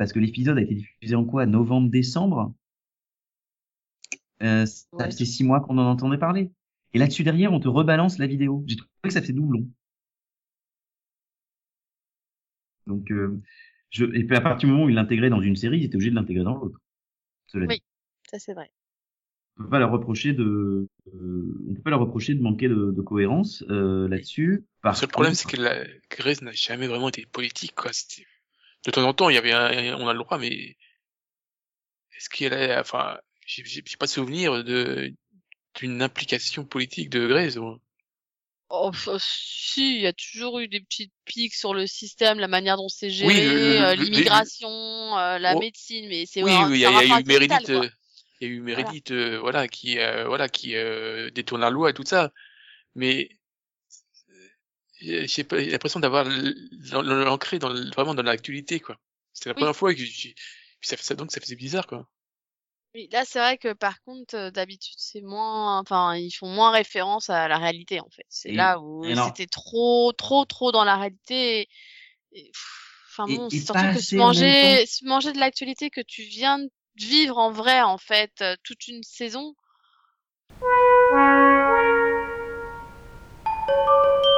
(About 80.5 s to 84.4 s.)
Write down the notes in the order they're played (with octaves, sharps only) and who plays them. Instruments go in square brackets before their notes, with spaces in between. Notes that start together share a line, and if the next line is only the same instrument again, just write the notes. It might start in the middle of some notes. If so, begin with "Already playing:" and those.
[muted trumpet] B4
C#4
A#4
[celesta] A5
C#5
D6
C#5
G7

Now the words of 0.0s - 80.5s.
parce que l'épisode a été diffusé en quoi, novembre-décembre? Euh, ça Ouais. faisait six mois qu'on en entendait parler. Et là-dessus derrière, on te rebalance la vidéo. J'ai trouvé que ça fait doublon. Donc, euh, je, et puis à partir du moment où il l'intégrait dans une série, il était obligé de l'intégrer dans l'autre. Dit Oui. Ça, c'est vrai. on peut pas leur reprocher de euh, on peut pas leur reprocher de manquer de, de cohérence euh, là-dessus Le Par seul problème, c'est que la Grèce n'a jamais vraiment été politique, quoi. De temps en temps, il y avait un, on a le droit, mais est-ce qu'il a, enfin, j'ai j'ai- j'ai pas de souvenir de d'une implication politique de Grèce. ou- Oh, pff, si, il y a toujours eu des petites piques sur le système, la manière dont c'est géré, Oui, euh, l'immigration, euh, la Oh. médecine, mais c'est Oui, oui, il y a, eu Meredith, euh, il y a eu Meredith, euh, voilà, qui, euh, voilà, qui euh, détourne la loi et tout ça. Mais j'ai l'impression d'avoir l'ancré dans vraiment dans l'actualité, quoi. C'était la Oui. première fois que j'ai puis ça fait ça donc ça faisait bizarre, quoi. Oui, là, c'est vrai que par contre, euh, d'habitude, c'est moins, enfin, ils font moins référence à la réalité, en fait. C'est là où c'était trop, trop, trop dans la réalité. Enfin bon, c'est surtout que se manger, se manger de l'actualité que tu viens de vivre en vrai, en fait, euh, toute une saison.